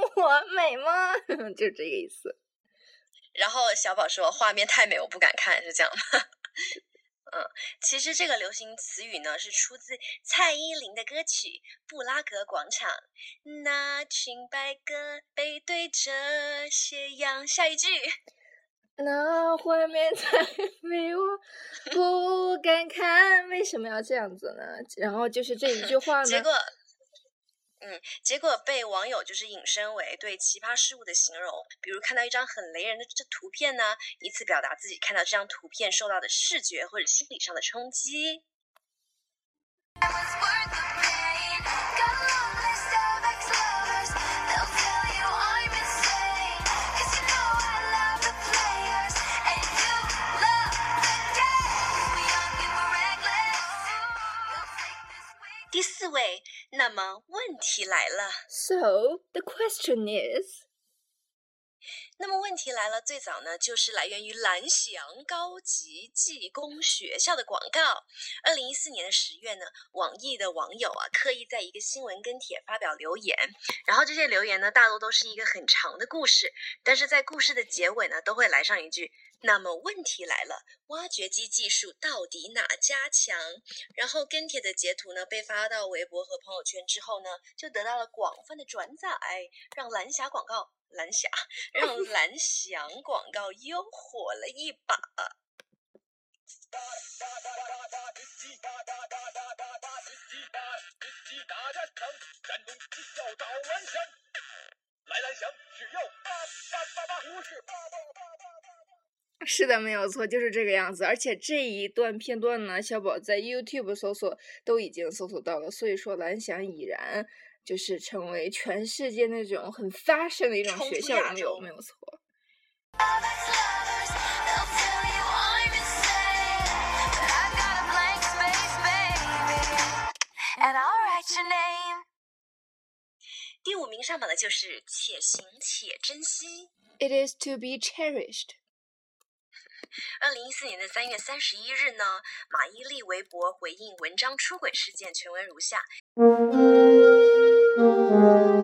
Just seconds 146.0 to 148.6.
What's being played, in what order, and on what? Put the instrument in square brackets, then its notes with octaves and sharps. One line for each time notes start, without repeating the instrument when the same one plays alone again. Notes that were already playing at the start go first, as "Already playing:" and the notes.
[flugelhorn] A#3
[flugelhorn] C4 [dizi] C5
[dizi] A#4
[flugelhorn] A#3 [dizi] G#4
[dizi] G4
[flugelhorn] G#3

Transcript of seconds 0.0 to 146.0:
我美吗？”就这个意思。然后小宝说画面太美，我不敢看，是这样吗？嗯，其实这个流行词语呢是出自蔡依林的歌曲《布拉格广场》，那群白鸽背对着斜阳。下一句，那画面太美， 我不敢看。为什么要这样子呢？然后就是这一句话呢， 结果，嗯，结果被网友就是引申为对奇葩事物的形容，比如看到一张很雷人的这图片呢，以此表达自己看到这张图片受到的视觉或者心理上的冲击。那么问题来了。So the question is, 那么问题来了，最早呢就是来源于蓝翔高级技工学校的广告。二零一四年的十月呢，网易的网友啊刻意在一个新闻跟帖发表留言，然后这些留言呢大多都是一个很长的故事，但是在故事的结尾呢都会来上一句。那么问题来了，挖掘机技术到底哪家强？然后跟帖的截图呢被发到微博和朋友圈之后呢，就得到了广泛的转载，让蓝霞广告蓝霞让 蓝翔广告又火了一把。是的，没有错，就是这个样子。而且这一段片段呢，小宝在 YouTube 搜索都已经搜索到了，所以说蓝翔已然 就是成为全世界那种很 fashion 的一种学校，没有？没有错。Of ex-lovers. They'll tell you I'm insane. But I've got a blank space, baby. And I'll write your name. 第五名上榜的就是且行且珍惜。It is to be cherished. 二零一四年的三月三十一日呢，马伊琍微博回应文章出轨事件全文如下：